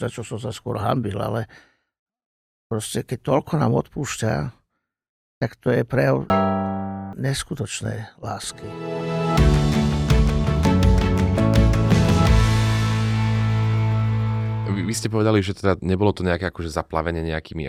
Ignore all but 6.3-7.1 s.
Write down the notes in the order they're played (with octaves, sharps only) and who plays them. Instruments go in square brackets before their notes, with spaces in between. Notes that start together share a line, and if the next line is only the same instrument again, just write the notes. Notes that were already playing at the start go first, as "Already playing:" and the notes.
Already playing: [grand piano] G2 [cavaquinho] G4 A#4 C#5 E5